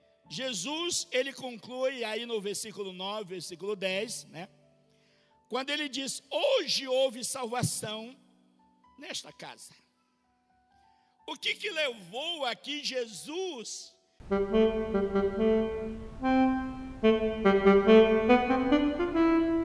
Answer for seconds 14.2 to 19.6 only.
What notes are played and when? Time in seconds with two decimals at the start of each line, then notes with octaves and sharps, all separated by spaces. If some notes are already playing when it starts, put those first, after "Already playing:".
14.31 G3
14.52 A3
14.94 G3
15.15 G3
15.36 A3
16.19 C4
17.04 A3
17.45 G3
17.66 G3
17.87 A3
18.29 B3
18.49 C4
18.71 D4
18.99 F4
19.13 E4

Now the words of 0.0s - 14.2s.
Jesus, ele conclui aí no versículo 9, versículo 10, né? Quando ele diz: Hoje houve salvação nesta casa. O que que levou aqui Jesus